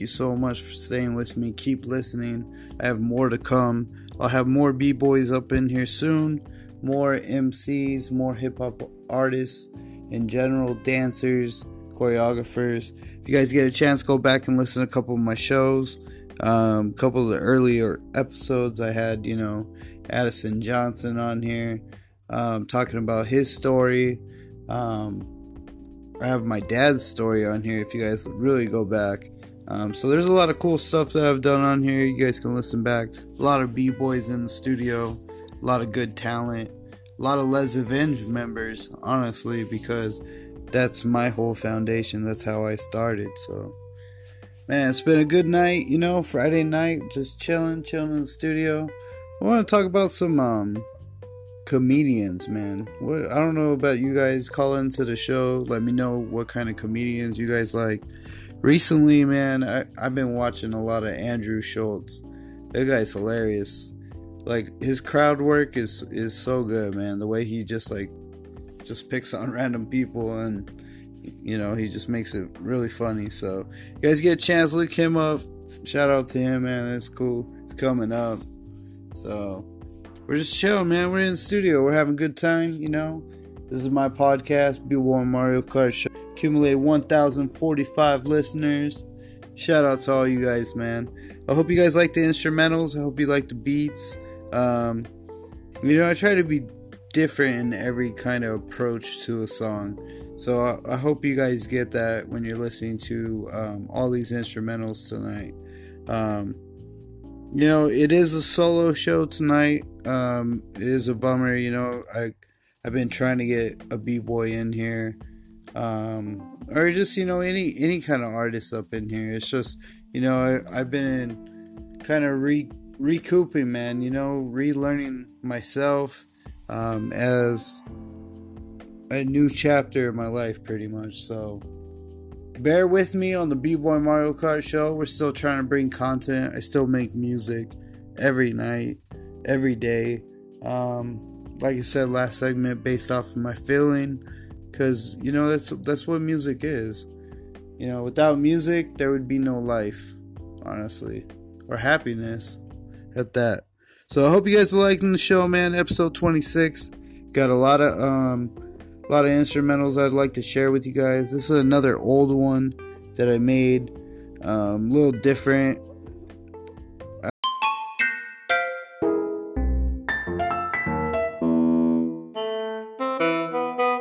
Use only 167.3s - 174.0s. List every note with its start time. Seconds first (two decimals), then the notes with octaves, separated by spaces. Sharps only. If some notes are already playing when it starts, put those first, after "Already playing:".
167.44 C6
167.62 A5 C#6 D#7
167.99 F#6 G6 A#6 C7 C#7 E7
168.49 C5 F5 F6 G6 B6 D7
169.02 E4 G#4 A#4
169.57 B1 C4
170.09 A6
170.27 F2
170.39 F5
170.51 E6
170.74 B6
170.86 D#2
171.13 E5
171.41 E2
172.36 A3
173.00 C4
173.20 E3
173.53 B3
173.78 B3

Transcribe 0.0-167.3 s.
you so much for staying with me. Keep listening. I have more to come. I'll have more B boys up in here soon. More MCs, more hip hop artists, in general, dancers, choreographers. If you guys get a chance, go back and listen to a couple of my shows. Um, a couple of the earlier episodes, I had, you know, Addison Johnson on here um, talking about his story. Um, I have my dad's story on here if you guys really go back. Um, so there's a lot of cool stuff that I've done on here. You guys can listen back. A lot of b-boys in the studio, a lot of good talent, a lot of Les Avenge members, honestly, because that's my whole foundation. That's how I started. So, man, it's been a good night. You know, Friday night, just chilling, chilling in the studio. I want to talk about some um, comedians, man. What I don't know about you guys. Call into the show. Let me know what kind of comedians you guys like. Recently, man, I, I've been watching a lot of Andrew Schulz. That guy's hilarious. Like his crowd work is is so good, man. The way he just like just picks on random people and you know he just makes it really funny. So you guys get a chance, look him up. Shout out to him, man. It's cool. It's coming up. So we're just chilling, man. We're in the studio. We're having a good time, you know. This is my podcast, Be One Mario Kart Show. Accumulated 1,045 listeners. Shout out to all you guys, man. I hope you guys like the instrumentals. I hope you like the beats. Um, you know, I try to be different in every kind of approach to a song. So I, hope you guys get that when you're listening to um, all these instrumentals tonight. Um, you know, it is a solo show tonight. Um, it is a bummer. You know, I I've been trying to get a b boy in here, um, or just you know any any kind of artist up in here. It's just you know I, I've been kind of re recouping, man. You know, relearning myself um, as a new chapter in my life, pretty much. So bear with me on the B-Boy Mario Kart show. We're still trying to bring content. I still make music every night, every day. Um, like I said last segment, based off of my feeling, because you know that's that's what music is. You know, without music, there would be no life, honestly, or happiness at that. So I hope you guys are liking the show, man. Episode 26 got a lot of um a lot of instrumentals I'd like to share with you guys. This is another old one that I made, um, a little different. I